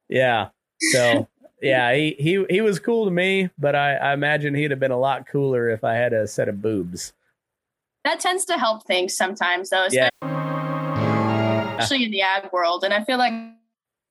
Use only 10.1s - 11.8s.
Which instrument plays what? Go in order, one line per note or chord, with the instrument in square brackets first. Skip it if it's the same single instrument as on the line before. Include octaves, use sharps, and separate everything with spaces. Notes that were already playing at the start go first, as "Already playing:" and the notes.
[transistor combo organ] D#3 C4 C#4
[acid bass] A2 [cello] G3 G#4
[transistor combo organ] A#5 F6